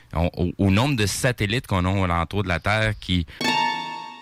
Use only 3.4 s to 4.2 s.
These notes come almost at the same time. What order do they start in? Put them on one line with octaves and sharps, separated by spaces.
C#6 A5 A#5